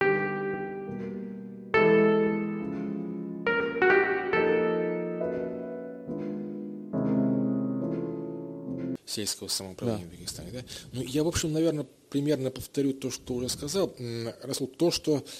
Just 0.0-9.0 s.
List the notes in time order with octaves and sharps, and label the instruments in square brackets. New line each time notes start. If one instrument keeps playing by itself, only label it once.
[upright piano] D3 G3 B3 D#4 [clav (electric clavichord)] G4
[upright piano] B2 G3 A#3
[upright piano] E3 G#3 B3 E4 G4 [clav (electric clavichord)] A4
[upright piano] C#3 F3 G#3
[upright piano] A#3 C#4 F4 [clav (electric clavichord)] A#4
[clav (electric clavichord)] F#4
G4
[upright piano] F3 A#3 D#4 G4 [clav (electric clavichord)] A4
[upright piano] A#3 C#4 F#4 B4 E5
D#3 G#3 B3 D4 F4
C3 D#3 G#3 C#4 E4
E3 A3 C#4 F4
C3 F3 A3 C4 E4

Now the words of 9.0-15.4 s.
сельского самоуправления да. в Дагестане. Да? Ну, я, в общем, наверное, примерно повторю то, что уже сказал. Расул, то, что